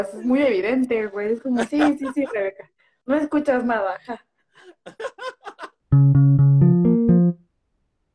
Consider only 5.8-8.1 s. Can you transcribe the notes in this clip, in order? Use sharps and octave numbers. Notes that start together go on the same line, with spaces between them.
C#3
C#3
C#3
F3
A#3
F3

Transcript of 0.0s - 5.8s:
es muy evidente, güey. Es como, sí, sí, sí, Rebeca. No escuchas nada. ajá.